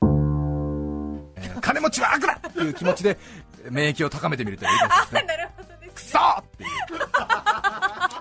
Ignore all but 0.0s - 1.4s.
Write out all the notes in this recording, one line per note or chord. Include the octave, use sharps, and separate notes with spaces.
D2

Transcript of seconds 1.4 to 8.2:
金持ちは悪だっていう気持ちで免疫を高めてみるというかですね。なるほどです、ね、くそーっていう。